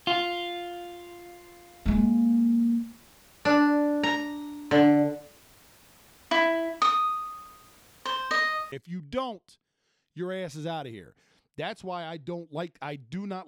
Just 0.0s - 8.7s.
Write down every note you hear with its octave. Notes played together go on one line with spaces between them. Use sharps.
F4
G#3 A#3
D4
A#5
D3
E4
D#6
C5
D#5